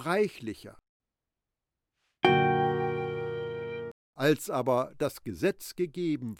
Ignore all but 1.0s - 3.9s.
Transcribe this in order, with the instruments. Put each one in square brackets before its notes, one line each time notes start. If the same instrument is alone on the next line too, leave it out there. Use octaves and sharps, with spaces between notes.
[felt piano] F#2 A#2 D3 [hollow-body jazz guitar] F#4 [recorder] A#4 [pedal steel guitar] G5